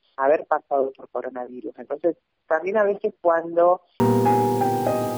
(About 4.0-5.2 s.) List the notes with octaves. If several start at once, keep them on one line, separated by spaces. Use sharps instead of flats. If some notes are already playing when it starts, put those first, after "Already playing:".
Already playing: A#2 G3 B3 A#5
G#5
G5
D#5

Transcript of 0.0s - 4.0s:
haber pasado por coronavirus. Entonces, también a veces cuando